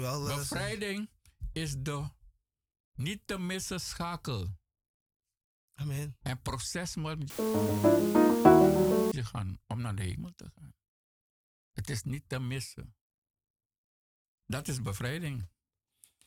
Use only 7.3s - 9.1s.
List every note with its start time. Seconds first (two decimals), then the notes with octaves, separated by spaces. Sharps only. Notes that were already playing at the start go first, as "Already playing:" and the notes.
7.39 A3
7.54 G#2
7.69 G#2
7.84 F3 D4 E4
7.99 G#3
8.15 A#3 D#4 F4
8.29 A#3
8.45 D#2 E4 F#4
8.61 G3
8.75 F#3
8.91 A3